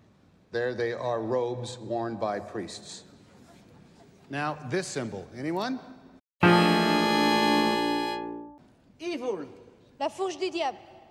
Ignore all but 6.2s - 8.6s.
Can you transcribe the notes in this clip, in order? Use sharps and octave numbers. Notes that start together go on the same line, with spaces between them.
A#1 E3 F3 A3 D4 D#5 G#5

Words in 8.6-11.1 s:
Evil. La fourche du diable.